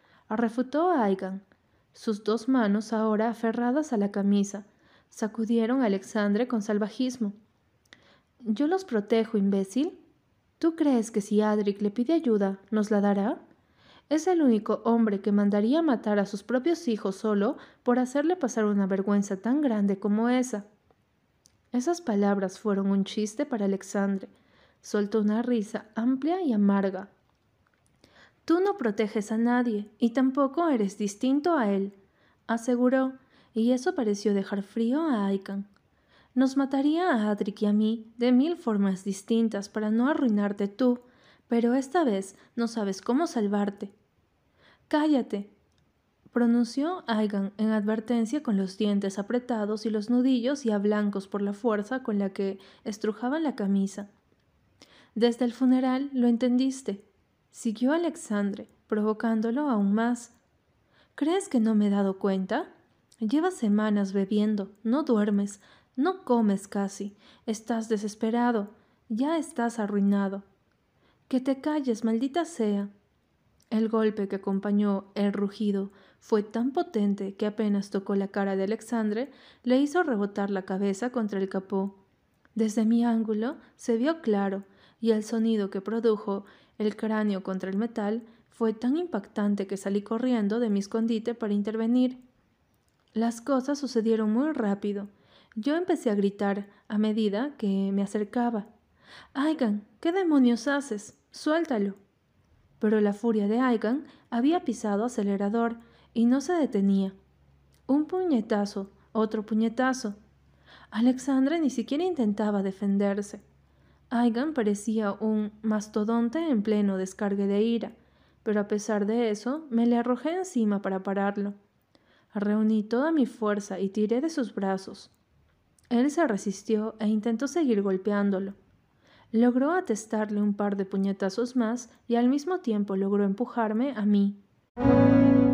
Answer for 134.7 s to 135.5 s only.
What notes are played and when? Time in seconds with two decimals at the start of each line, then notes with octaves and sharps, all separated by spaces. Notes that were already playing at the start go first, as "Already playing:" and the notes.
134.80 A1 B3 C#4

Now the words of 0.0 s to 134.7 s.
refutó Aigan. Sus dos manos, ahora aferradas a la camisa, sacudieron a Alexandre con salvajismo. Yo los protejo, imbécil. ¿Tú crees que si Adric le pide ayuda, nos la dará? Es el único hombre que mandaría matar a sus propios hijos solo por hacerle pasar una vergüenza tan grande como esa. Esas palabras fueron un chiste para Alexandre. Soltó una risa amplia y amarga. Tú no proteges a nadie y tampoco eres distinto a él, aseguró, y eso pareció dejar frío a Aikan. Nos mataría a Adric y a mí de mil formas distintas para no arruinarte tú, pero esta vez no sabes cómo salvarte. Cállate. pronunció Aigan en advertencia con los dientes apretados y los nudillos ya blancos por la fuerza con la que estrujaban la camisa. Desde el funeral lo entendiste, siguió Alexandre, provocándolo aún más. ¿Crees que no me he dado cuenta? Llevas semanas bebiendo, no duermes, no comes casi, estás desesperado, ya estás arruinado. Que te calles, maldita sea. El golpe que acompañó el rugido fue tan potente que apenas tocó la cara de Alexandre, le hizo rebotar la cabeza contra el capó. Desde mi ángulo se vio claro, y el sonido que produjo el cráneo contra el metal fue tan impactante que salí corriendo de mi escondite para intervenir. Las cosas sucedieron muy rápido. Yo empecé a gritar a medida que me acercaba. Aigan, ¿qué demonios haces? Suéltalo pero la furia de Aigan había pisado acelerador y no se detenía. Un puñetazo, otro puñetazo. Alexandra ni siquiera intentaba defenderse. Aigan parecía un mastodonte en pleno descargue de ira, pero a pesar de eso me le arrojé encima para pararlo. Reuní toda mi fuerza y tiré de sus brazos. Él se resistió e intentó seguir golpeándolo. Logró atestarle un par de puñetazos más y al mismo tiempo logró empujarme a mí.